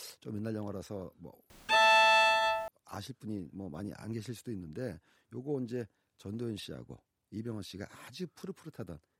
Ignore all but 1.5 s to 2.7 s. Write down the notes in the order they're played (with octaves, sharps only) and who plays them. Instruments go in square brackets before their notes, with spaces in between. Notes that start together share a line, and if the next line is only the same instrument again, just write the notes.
[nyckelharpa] E5 A5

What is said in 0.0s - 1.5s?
좀 옛날 영화라서 뭐